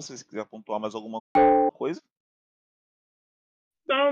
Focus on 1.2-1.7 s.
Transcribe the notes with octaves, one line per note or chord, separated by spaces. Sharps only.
D4 A4 C5 G5